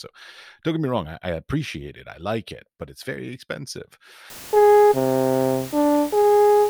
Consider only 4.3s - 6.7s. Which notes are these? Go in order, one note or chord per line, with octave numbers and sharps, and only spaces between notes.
G#4
C3
D4
G#4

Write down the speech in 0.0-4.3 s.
So don't get me wrong, I, I appreciate it. I like it, but it's very expensive.